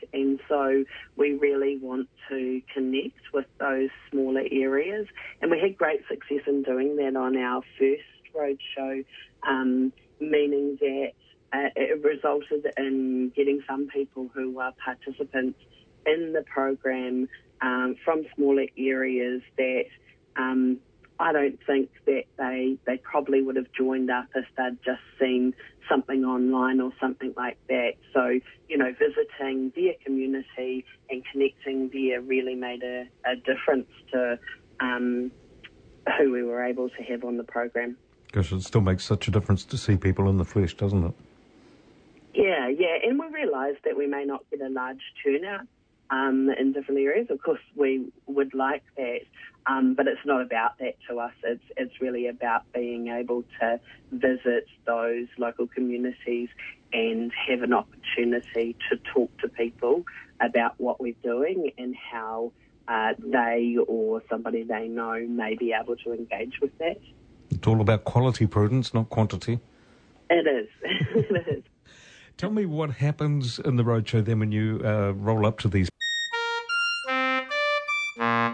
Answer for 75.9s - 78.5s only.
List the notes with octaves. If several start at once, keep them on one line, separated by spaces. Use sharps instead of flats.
A#6
A#4
F6
C4
D5
D6
A#2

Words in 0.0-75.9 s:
And so we really want to connect with those smaller areas. And we had great success in doing that on our first roadshow, um, meaning that uh, it resulted in getting some people who are participants in the program um, from smaller areas that um, I don't think that they they probably would have joined up if they'd just seen something online or something like that. So you know, visiting their community and connecting there really made a, a difference to um, who we were able to have on the program. Gosh, it still makes such a difference to see people in the flesh, doesn't it? Yeah, yeah, and we realised that we may not get a large turnout um, in different areas. Of course, we would like that, um, but it's not about that to us. It's it's really about being able to visit those local communities and have an opportunity to talk to people about what we're doing and how uh, they or somebody they know may be able to engage with that. It's all about quality, Prudence, not quantity. It is. it is. Tell me what happens in the roadshow then when you uh, roll up to these